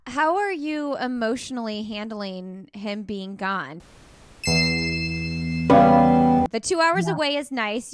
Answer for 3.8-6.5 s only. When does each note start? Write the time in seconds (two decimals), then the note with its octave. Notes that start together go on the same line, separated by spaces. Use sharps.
4.44 E2 C7 E7
5.70 C#3 G3 B3 C#4 B4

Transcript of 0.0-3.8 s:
How are you emotionally handling him being gone?